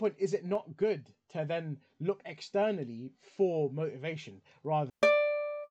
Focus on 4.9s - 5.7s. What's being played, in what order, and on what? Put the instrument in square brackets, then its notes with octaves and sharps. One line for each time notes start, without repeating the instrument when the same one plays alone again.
[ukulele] D5